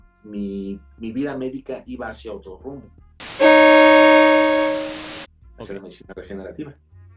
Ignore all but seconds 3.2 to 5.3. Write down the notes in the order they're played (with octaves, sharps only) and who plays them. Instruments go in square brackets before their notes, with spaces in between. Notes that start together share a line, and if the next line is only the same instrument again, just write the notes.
[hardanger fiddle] D#4 C#5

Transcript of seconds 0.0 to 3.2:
mi, mi, vida médica iba hacia otro rumbo,